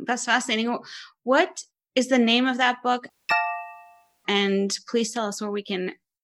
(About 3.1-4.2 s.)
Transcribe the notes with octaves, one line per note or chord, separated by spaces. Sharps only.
F5 A5 D6 A#6 E7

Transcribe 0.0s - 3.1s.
That's fascinating. What is the name of that book?